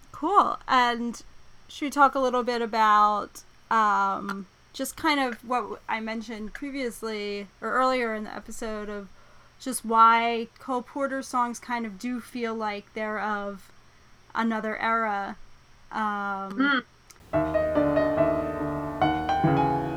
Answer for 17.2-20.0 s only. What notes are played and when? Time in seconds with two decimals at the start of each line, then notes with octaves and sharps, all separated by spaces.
17.33 D#2 E5
17.54 D#5
17.75 D3 D5
17.96 D#5
18.17 D#2 E5
18.59 D3
19.01 D#2 F#5
19.29 G5
19.44 C#3 E3
19.57 G#5